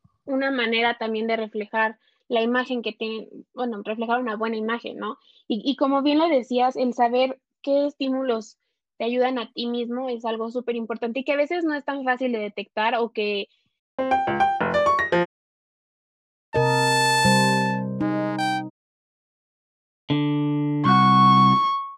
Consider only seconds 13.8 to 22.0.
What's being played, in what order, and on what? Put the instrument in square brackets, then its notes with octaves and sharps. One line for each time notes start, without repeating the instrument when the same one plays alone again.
[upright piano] C4
G5
C#2
G5
F1
D5
C#6
A#6
F3
[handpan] C3 A#4 D#5 [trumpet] A5
[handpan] C3 G3 C5
[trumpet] G#3 [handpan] D#4
[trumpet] G5
[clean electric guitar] D3
[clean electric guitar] C2 F#4 [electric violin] C#6